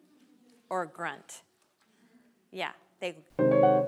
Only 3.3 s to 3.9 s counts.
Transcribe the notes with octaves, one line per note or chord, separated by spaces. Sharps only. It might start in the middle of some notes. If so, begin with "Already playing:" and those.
C3 D#3 G#3 C5
C#5
F#5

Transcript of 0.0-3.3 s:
or a grunt. Yeah, they,